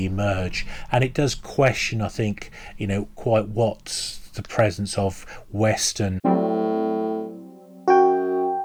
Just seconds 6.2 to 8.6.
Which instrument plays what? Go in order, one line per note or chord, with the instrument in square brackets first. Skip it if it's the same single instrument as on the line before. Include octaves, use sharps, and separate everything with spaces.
[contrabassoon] A2 [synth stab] F#3 G3 C4
[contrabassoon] F#2 [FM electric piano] F#4 G5